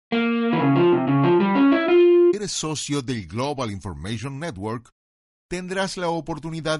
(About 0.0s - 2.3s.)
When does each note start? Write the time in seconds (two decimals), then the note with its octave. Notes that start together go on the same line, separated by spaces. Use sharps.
0.12 A#3
0.53 E3
0.61 C#3
0.76 F3
0.92 C3
1.08 C#3
1.23 F3
1.40 G3
1.55 C#4
1.72 E4
1.88 F4